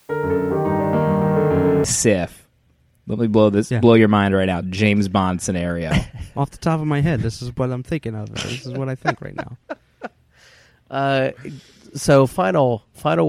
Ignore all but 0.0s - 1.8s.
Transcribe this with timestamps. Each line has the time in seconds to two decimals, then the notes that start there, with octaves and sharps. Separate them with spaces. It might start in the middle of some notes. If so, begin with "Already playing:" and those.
0.09 D3 A#4
0.23 F#2
0.30 A4
0.37 D3
0.51 D#3 G4
0.65 G2 D#4
0.80 D#3 D4
0.93 D#3 A#3
1.07 G2
1.21 D#3
1.36 D3
1.50 F#2
1.65 D3